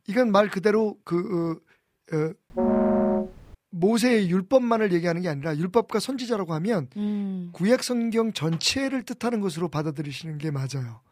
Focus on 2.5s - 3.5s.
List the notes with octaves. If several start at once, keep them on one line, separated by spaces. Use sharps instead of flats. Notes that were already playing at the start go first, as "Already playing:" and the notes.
F#3 G#3 A#3